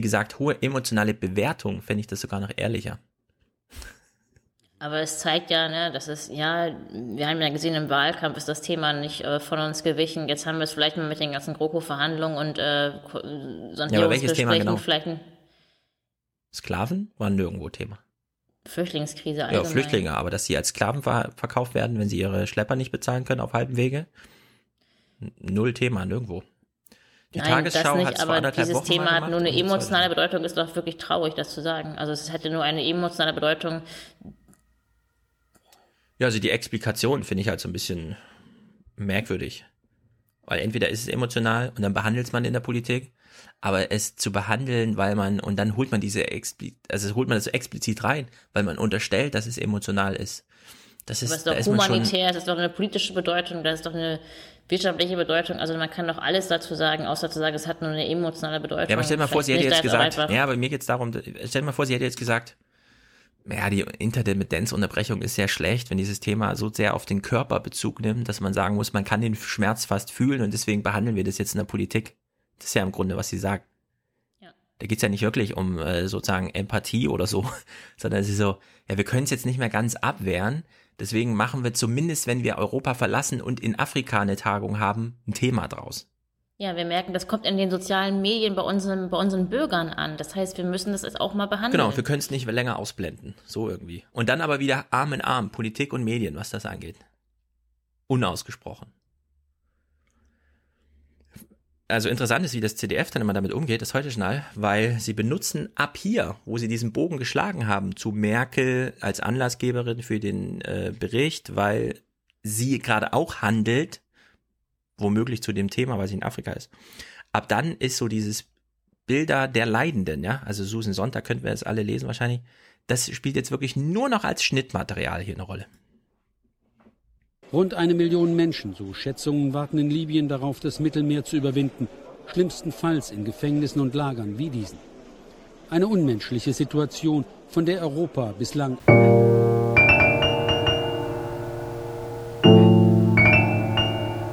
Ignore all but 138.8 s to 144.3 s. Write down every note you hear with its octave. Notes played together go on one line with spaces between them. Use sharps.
A#2 G3 A#3 C#7
D7
E7
D7
F7
F7
F7
A2 F3 A3 F7
C#7
D7
E7
F7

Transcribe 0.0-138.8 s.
gesagt, hohe emotionale Bewertung, fände ich das sogar noch ehrlicher. Aber es zeigt ja, ne, dass es, ja, wir haben ja gesehen, im Wahlkampf ist das Thema nicht äh, von uns gewichen. Jetzt haben wir es vielleicht mal mit den ganzen GroKo-Verhandlungen und äh, Sondierungsgesprächen ja, genau? vielleicht. Sklaven waren nirgendwo Thema. Flüchtlingskrise allgemein. Ja, Flüchtlinge, aber dass sie als Sklaven ver verkauft werden, wenn sie ihre Schlepper nicht bezahlen können auf halbem Wege, null Thema, nirgendwo. Die Nein, Tagesschau das nicht, aber dieses Wochen Thema hat nur eine emotionale Bedeutung, ist doch wirklich traurig, das zu sagen. Also es hätte nur eine emotionale Bedeutung, ja, also die Explikation finde ich halt so ein bisschen merkwürdig. Weil entweder ist es emotional und dann behandelt man in der Politik, aber es zu behandeln, weil man, und dann holt man diese explizit, also holt man das so explizit rein, weil man unterstellt, dass es emotional ist. Das ist, aber ist doch humanitär, das ist doch eine politische Bedeutung, das ist doch eine wirtschaftliche Bedeutung. Also man kann doch alles dazu sagen, außer zu sagen, es hat nur eine emotionale Bedeutung. Ja, aber stell dir mal vor, sie hätte jetzt gesagt, ja, aber mir geht's darum, stell dir mal vor, sie hätte jetzt gesagt, ja, die Intermittenzunterbrechung ist sehr schlecht, wenn dieses Thema so sehr auf den Körper Bezug nimmt, dass man sagen muss, man kann den Schmerz fast fühlen und deswegen behandeln wir das jetzt in der Politik. Das ist ja im Grunde, was sie sagt. Ja. Da geht's ja nicht wirklich um äh, sozusagen Empathie oder so, sondern es ist so, ja, wir können es jetzt nicht mehr ganz abwehren, deswegen machen wir zumindest, wenn wir Europa verlassen und in Afrika eine Tagung haben, ein Thema draus. Ja, wir merken, das kommt in den sozialen Medien bei unseren, bei unseren Bürgern an. Das heißt, wir müssen das auch mal behandeln. Genau, wir können es nicht länger ausblenden. So irgendwie. Und dann aber wieder Arm in Arm, Politik und Medien, was das angeht. Unausgesprochen. Also interessant ist, wie das CDF dann immer damit umgeht, das heute schnell, weil sie benutzen ab hier, wo sie diesen Bogen geschlagen haben, zu Merkel als Anlassgeberin für den äh, Bericht, weil sie gerade auch handelt womöglich zu dem Thema, sie in Afrika ist. Ab dann ist so dieses Bilder der Leidenden, ja, also Susan Sonntag könnten wir das alle lesen wahrscheinlich. Das spielt jetzt wirklich nur noch als Schnittmaterial hier eine Rolle. Rund eine Million Menschen, so Schätzungen, warten in Libyen darauf, das Mittelmeer zu überwinden, schlimmstenfalls in Gefängnissen und Lagern wie diesen. Eine unmenschliche Situation, von der Europa bislang